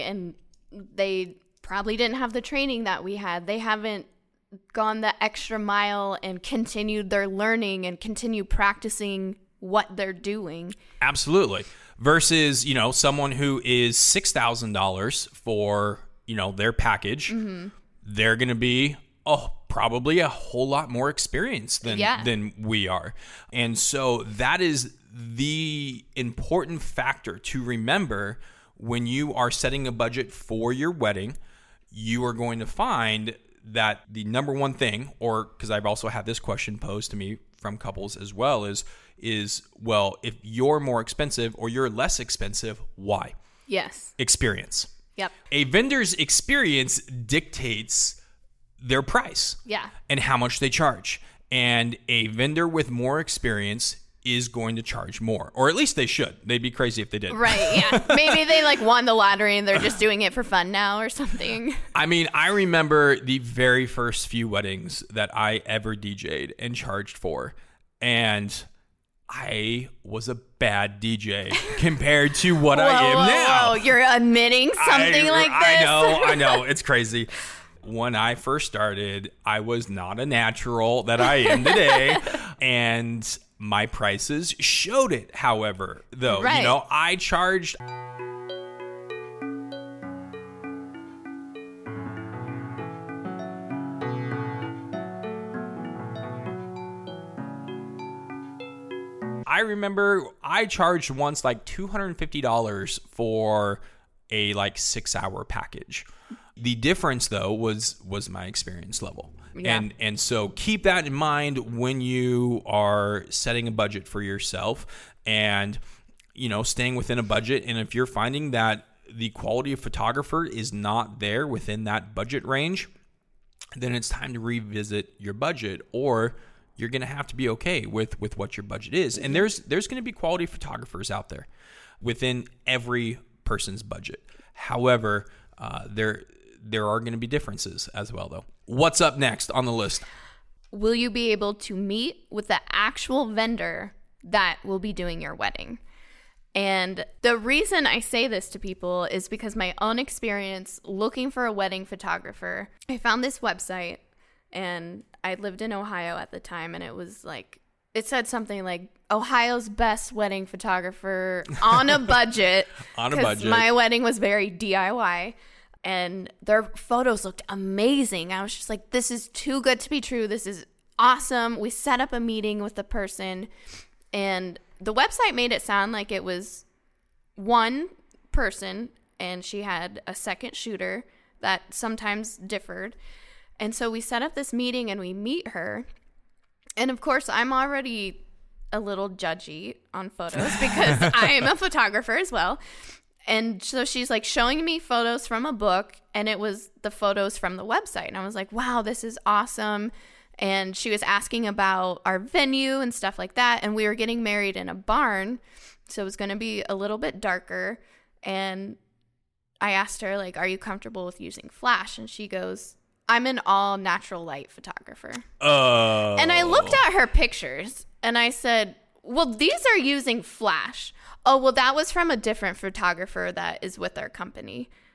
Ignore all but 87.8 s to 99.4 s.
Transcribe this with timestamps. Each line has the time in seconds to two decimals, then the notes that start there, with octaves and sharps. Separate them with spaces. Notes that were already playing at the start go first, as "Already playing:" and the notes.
Already playing: B2 F#4
87.88 A5
88.19 F#4
88.49 C#5
88.80 F#4
89.10 A4
89.42 C#4
89.72 C#5
90.02 F#2 C#4
90.33 A4
90.64 C#4
90.94 E4
91.25 C#4
91.55 A4
91.86 A2 C#4
91.96 F#2
92.06 A2
92.17 E4
92.33 B2
92.48 C#4
92.78 E3 A4
93.09 C#4
93.25 F#3
93.39 E5
93.70 C#3 C#4
94.01 B2 A4
94.31 A2 C#4
94.62 E4
94.93 F#3 E5
95.23 A3 A4
95.54 F#3 B3
95.76 E3
95.85 E4
95.95 B2
95.99 A2
96.16 E5
96.23 B2
96.46 F#3 F#4
96.76 A5
97.07 E3 C#5
97.38 C#3 A3
97.68 F#4
97.99 A5
98.30 C#4
98.60 B4
98.91 F#4
99.22 B2 A3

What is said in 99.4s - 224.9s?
I remember I charged once like two hundred and fifty dollars for a like six hour package. The difference though was was my experience level. Yeah. And and so keep that in mind when you are setting a budget for yourself and you know staying within a budget and if you're finding that the quality of photographer is not there within that budget range, then it's time to revisit your budget or you're going to have to be okay with with what your budget is. And there's there's going to be quality photographers out there within every person's budget. However, uh, there there are going to be differences as well though. What's up next on the list? Will you be able to meet with the actual vendor that will be doing your wedding? And the reason I say this to people is because my own experience looking for a wedding photographer, I found this website and I lived in Ohio at the time and it was like it said something like Ohio's best wedding photographer on a budget. On a budget. My wedding was very DIY and their photos looked amazing. I was just like, this is too good to be true. This is awesome. We set up a meeting with the person, and the website made it sound like it was one person, and she had a second shooter that sometimes differed. And so we set up this meeting and we meet her. And of course, I'm already a little judgy on photos because I am a photographer as well. And so she's like showing me photos from a book, and it was the photos from the website. And I was like, wow, this is awesome. And she was asking about our venue and stuff like that. And we were getting married in a barn. So it was going to be a little bit darker. And I asked her, like, are you comfortable with using flash? And she goes, I'm an all natural light photographer. Uh, And I looked at her pictures and I said, Well, these are using flash. Oh, well, that was from a different photographer that is with our company.